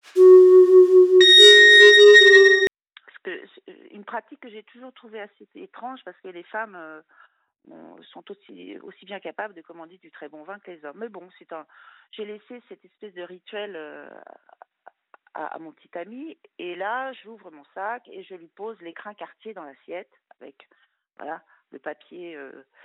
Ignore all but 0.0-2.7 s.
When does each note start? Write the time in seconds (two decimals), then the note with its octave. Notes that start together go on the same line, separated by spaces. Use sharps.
0.16 F#4
1.21 A#6
1.38 G#4
2.20 G4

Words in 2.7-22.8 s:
une pratique que j'ai toujours trouvée assez étrange parce que les femmes euh, sont aussi, aussi bien capables de commander du très bon vin que les hommes. Mais bon, c'est un, j'ai laissé cette espèce de rituel euh, à, mon petit ami et là, j'ouvre mon sac et je lui pose l'écrin quartier dans l'assiette avec voilà le papier euh,